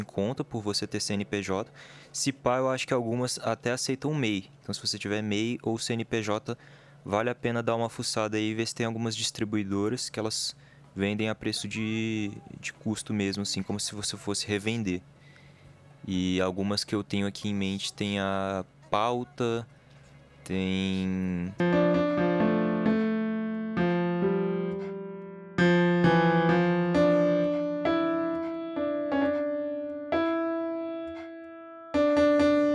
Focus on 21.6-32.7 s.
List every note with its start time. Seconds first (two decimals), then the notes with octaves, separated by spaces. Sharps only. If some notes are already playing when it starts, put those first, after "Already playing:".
Already playing: F3
21.73 D4
21.94 D4
22.17 F3
22.40 A3
22.86 A3
23.77 F3
24.22 G3
25.58 F3
26.04 E3
26.49 F3
26.95 D4
27.85 E4
28.76 D4
29.12 C#4
29.21 D4
30.12 E4
31.94 D4
32.17 D4
32.39 D4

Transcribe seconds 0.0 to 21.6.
em conta por você ter CNPJ. Se pá, eu acho que algumas até aceitam MEI. Então se você tiver MEI ou CNPJ, vale a pena dar uma fuçada aí e ver se tem algumas distribuidoras que elas vendem a preço de, de custo mesmo, assim, como se você fosse revender. E algumas que eu tenho aqui em mente tem a Pauta, tem